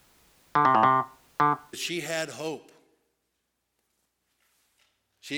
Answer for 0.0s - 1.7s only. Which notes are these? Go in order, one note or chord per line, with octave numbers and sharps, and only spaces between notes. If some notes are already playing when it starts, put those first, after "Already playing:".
D3
C3
A2
C3
D3